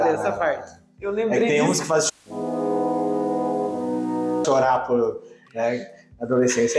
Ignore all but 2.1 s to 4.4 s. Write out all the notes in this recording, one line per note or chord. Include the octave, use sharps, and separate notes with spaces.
G#2 E3 G#3 B3 D#4
B2 F#3 B3 D#4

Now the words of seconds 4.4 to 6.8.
chorar por. Né, adolescência